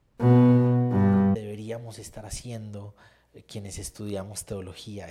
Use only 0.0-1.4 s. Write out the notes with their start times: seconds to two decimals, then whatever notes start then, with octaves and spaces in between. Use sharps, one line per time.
0.20 B2
0.91 G2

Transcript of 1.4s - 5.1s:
deberíamos estar haciendo eh, quienes estudiamos teología,